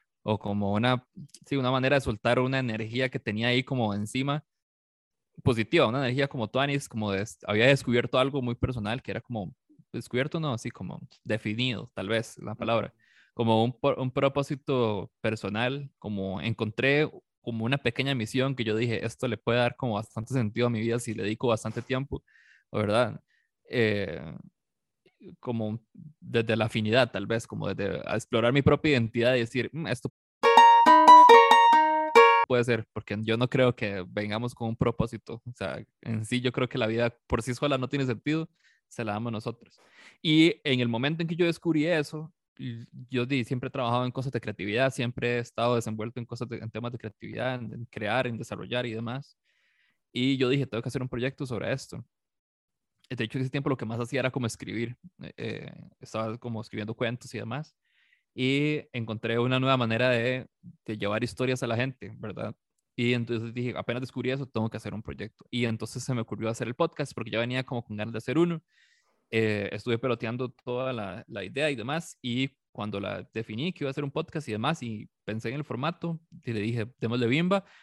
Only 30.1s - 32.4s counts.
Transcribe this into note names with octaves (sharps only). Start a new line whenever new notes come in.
A#4 C#5
A#5
D#4 B5
B5
A#4 C#5 A#5
A#5
D#4
A#4 C#5